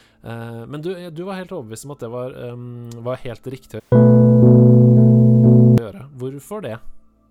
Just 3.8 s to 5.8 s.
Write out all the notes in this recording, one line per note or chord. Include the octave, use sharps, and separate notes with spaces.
B2 A3 B4
B2 A3
B2 A3
B2 A3